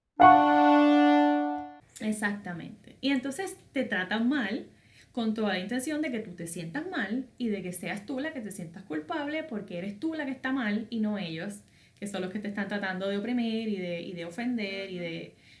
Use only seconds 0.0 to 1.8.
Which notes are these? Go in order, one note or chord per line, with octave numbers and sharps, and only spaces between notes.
D4 F5 F#5 C#6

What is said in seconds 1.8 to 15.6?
Exactamente. Y entonces te tratan mal con toda la intención de que tú te sientas mal y de que seas tú la que te sientas culpable porque eres tú la que está mal y no ellos, que son los que te están tratando de oprimir y de, y de ofender y de